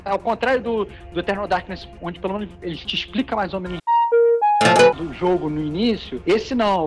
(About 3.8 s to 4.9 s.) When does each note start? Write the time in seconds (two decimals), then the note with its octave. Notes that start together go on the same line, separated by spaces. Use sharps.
3.87 A#5
4.12 A#4
4.42 G#5
4.61 A2 F3
4.76 F#2 B4 G#5